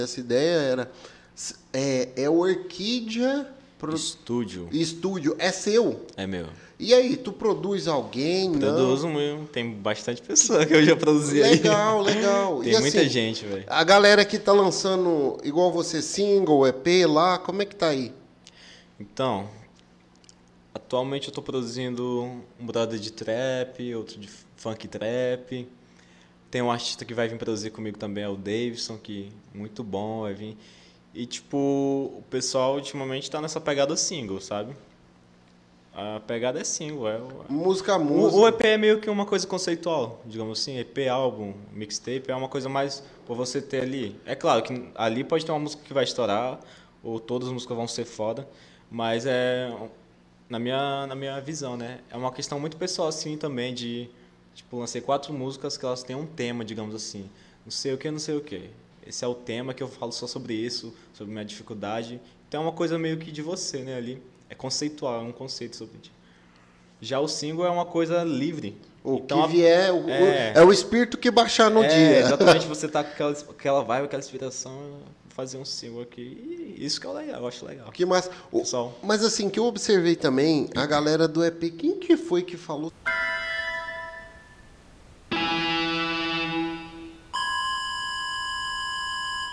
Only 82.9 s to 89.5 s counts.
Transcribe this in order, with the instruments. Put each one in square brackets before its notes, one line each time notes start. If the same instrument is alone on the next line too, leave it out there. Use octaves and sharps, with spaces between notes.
[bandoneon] E5 B5 [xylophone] F6 G6 C7 [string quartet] A6
[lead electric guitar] E4 G#5
[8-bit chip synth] B5 C6 G#6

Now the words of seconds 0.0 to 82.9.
essa ideia era é, é Orquídea Pro... Estúdio. Estúdio. É seu? É meu. E aí, tu produz alguém? Produzo mesmo. Tem bastante pessoa que eu já produzi legal, aí. Legal, legal. Tem e muita assim, gente, velho. A galera que tá lançando, igual você, single, EP lá, como é que tá aí? Então, atualmente eu tô produzindo um brother de trap, outro de funk trap. Tem um artista que vai vir produzir comigo também, é o Davidson, que muito bom, vai vir. E, tipo, o pessoal ultimamente tá nessa pegada single, sabe? A pegada é single, é... Música a música. O, o, EP é meio que uma coisa conceitual, digamos assim. EP, álbum, mixtape, é uma coisa mais pra você ter ali. É claro que ali pode ter uma música que vai estourar, ou todas as músicas vão ser foda, mas é... Na minha, na minha visão, né? É uma questão muito pessoal, assim, também, de... Tipo, lancei quatro músicas que elas têm um tema, digamos assim. Não sei o que, não sei o que esse é o tema que eu falo só sobre isso, sobre minha dificuldade. Então é uma coisa meio que de você, né, ali. É conceitual, é um conceito sobre ti. Já o single é uma coisa livre. O então, que vier, o, é, é, o espírito que baixar no é, dia. Exatamente, você tá com aquela, aquela vibe, aquela inspiração, fazer um single aqui. E isso que é legal, eu acho legal. Que massa. Pessoal. Mas assim, que eu observei também, a galera do EP, quem que foi que falou